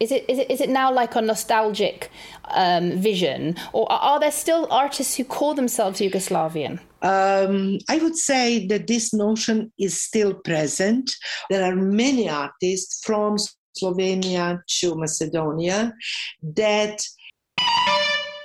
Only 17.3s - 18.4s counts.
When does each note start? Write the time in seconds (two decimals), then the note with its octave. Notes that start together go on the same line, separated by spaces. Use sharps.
17.58 B5
17.68 A#5
17.77 B5
17.87 D5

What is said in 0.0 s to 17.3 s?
Is it is it is it now like a nostalgic um, vision, or are there still artists who call themselves Yugoslavian? Um, I would say that this notion is still present. There are many artists from Slovenia to Macedonia that